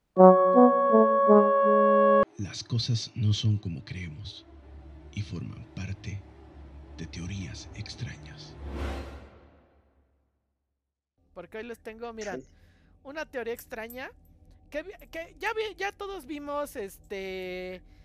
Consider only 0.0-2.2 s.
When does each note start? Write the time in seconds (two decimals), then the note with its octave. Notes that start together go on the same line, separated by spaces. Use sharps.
0.18 F#3 C#5
0.55 B3
0.92 A3
1.28 G#3
1.65 G#3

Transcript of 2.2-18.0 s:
las cosas no son como creemos y forman parte de teorías extrañas. Porque hoy les tengo, miran, una teoría extraña que, que ya, vi, ya todos vimos este